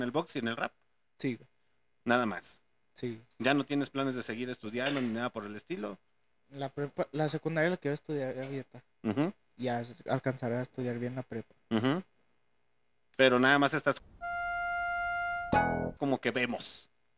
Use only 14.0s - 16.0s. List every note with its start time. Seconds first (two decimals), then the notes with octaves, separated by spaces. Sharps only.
14.23 F5
15.52 E1 E2 A3 G#4 F#5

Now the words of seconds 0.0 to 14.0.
el box y en el rap? Sí. Nada más. Sí. ¿Ya no tienes planes de seguir estudiando ni nada por el estilo? La, prepa- la secundaria la quiero estudiar abierta. Ujú, Ya s- alcanzaré a estudiar bien la prepa. ujú. Pero nada más estás